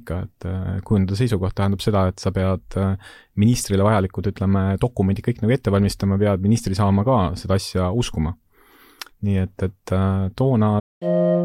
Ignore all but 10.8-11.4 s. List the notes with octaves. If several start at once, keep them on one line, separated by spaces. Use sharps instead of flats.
F3 D#5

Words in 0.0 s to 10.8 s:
ikka, et kujundada seisukoht tähendab seda, et sa pead ministrile vajalikud, ütleme, dokumendid kõik nagu ette valmistama, pead ministri saama ka seda asja uskuma. nii et, et toona